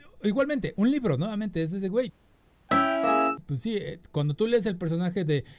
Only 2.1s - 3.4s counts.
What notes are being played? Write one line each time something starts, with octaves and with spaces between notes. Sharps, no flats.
C#4 E4 E5 G5
A#3 G#4 E6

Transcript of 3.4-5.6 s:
Pues sí, eh, cuando tú lees el personaje de.